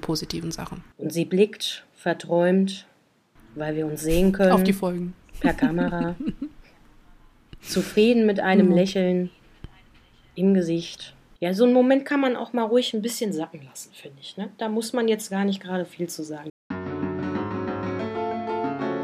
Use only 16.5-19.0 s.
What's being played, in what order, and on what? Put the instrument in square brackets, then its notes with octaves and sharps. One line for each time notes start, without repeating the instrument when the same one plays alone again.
[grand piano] F#2
D3 F#3
F#2
D3 F#3
G#2
F#3 C#4
G#2
F#3 C#4
A3
F4 A4
A3
F4 A4
C#3
F3 A3 C#4 F#4